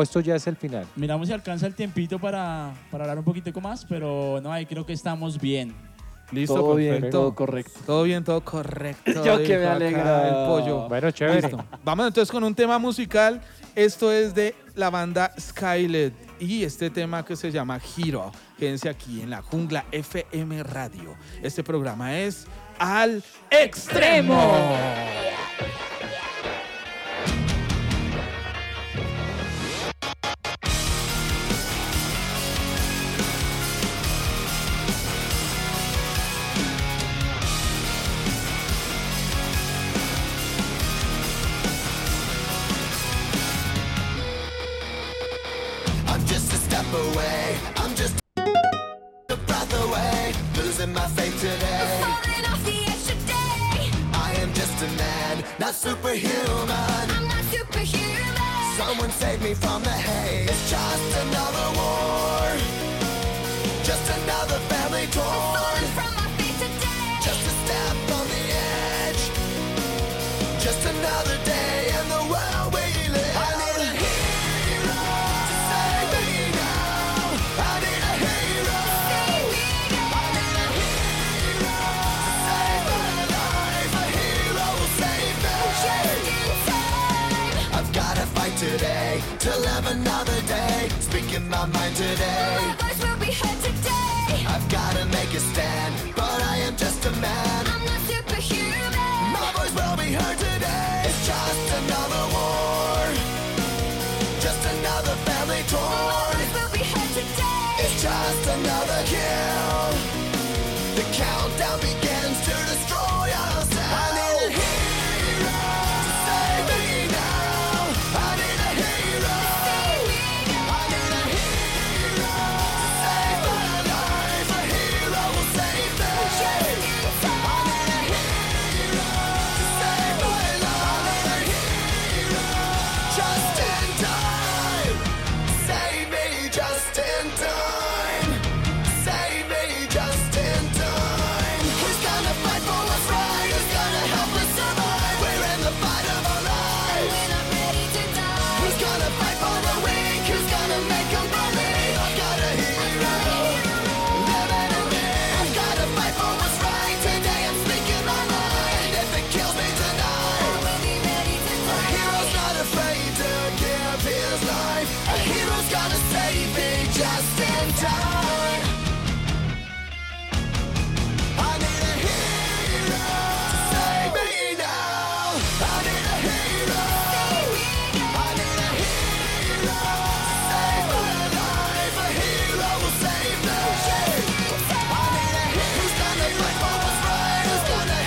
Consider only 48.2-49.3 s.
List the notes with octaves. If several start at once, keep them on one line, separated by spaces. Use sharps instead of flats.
F#4
G#4
F5
F#5
D#5